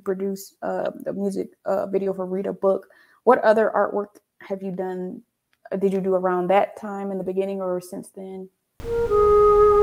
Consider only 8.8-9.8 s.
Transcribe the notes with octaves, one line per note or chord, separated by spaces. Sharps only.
A#4
G#4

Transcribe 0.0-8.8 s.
produced uh, the music uh, video for Read a Book. What other artwork have you done? Did you do around that time in the beginning or since then?